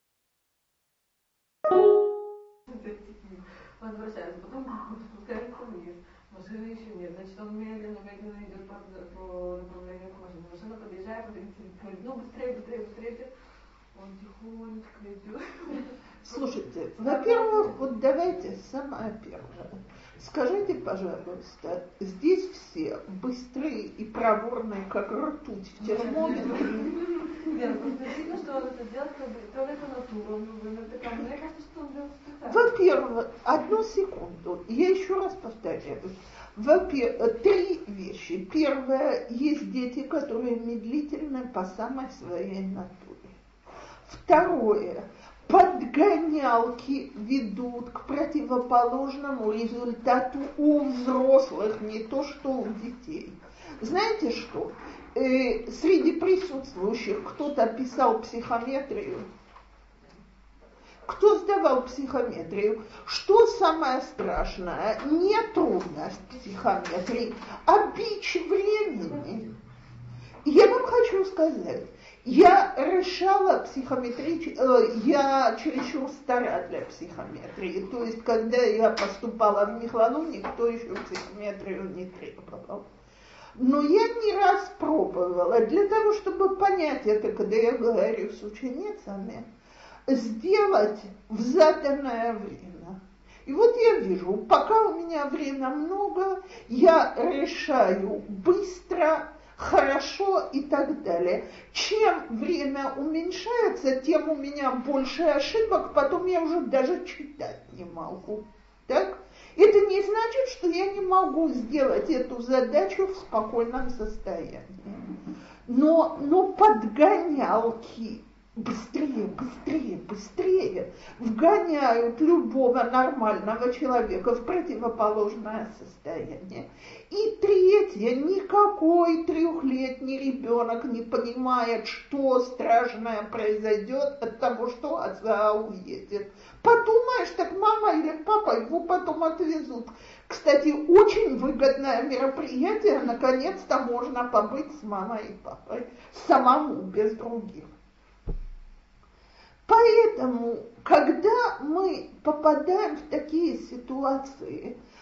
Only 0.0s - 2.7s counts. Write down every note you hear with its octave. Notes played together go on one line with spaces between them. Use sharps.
D#5
F#4
G#4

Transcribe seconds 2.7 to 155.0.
Он возвращается, потом спускается вниз. Машины еще нет. Значит, он медленно, медленно идет по, по направлению к машине. Машина подъезжает, говорит, ну быстрее, быстрее, быстрее. Он тихонечко идет. Слушайте, во-первых, вот давайте самое первое. Скажите, пожалуйста, здесь все быстрые и проворные, как ртуть в термометре. Во-первых, одну секунду, я еще раз повторяю. Во-первых, три вещи. Первое, есть дети, которые медлительны по самой своей натуре. Второе, подгонялки ведут к противоположному результату у взрослых, не то что у детей. Знаете что? Э, среди присутствующих кто-то писал психометрию. Кто сдавал психометрию? Что самое страшное? Не трудность психометрии, а бич времени. Я вам хочу сказать, я решала психометрич... Э, я чересчур стара для психометрии. То есть, когда я поступала в Михлану, никто еще психометрию не требовал. Но я не раз пробовала для того, чтобы понять это, когда я говорю с ученицами, сделать в заданное время. И вот я вижу, пока у меня время много, я решаю быстро, хорошо и так далее. Чем время уменьшается, тем у меня больше ошибок, потом я уже даже читать не могу. Так? Это не значит, что я не могу сделать эту задачу в спокойном состоянии. Но, но подгонялки быстрее, быстрее, быстрее вгоняют любого нормального человека в противоположное состояние. И третье, никакой трехлетний ребенок не понимает, что страшное произойдет от того, что отца уедет. Подумаешь, так мама или папа его потом отвезут. Кстати, очень выгодное мероприятие, наконец-то можно побыть с мамой и папой, самому, без других. Поэтому, когда мы попадаем в такие ситуации,